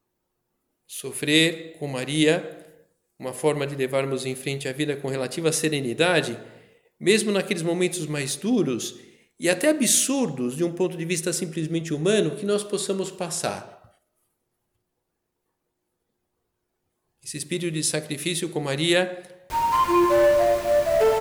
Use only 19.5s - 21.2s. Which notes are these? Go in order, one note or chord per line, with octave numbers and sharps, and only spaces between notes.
A#5
C6
F4
D5
F5
D5
E5
A4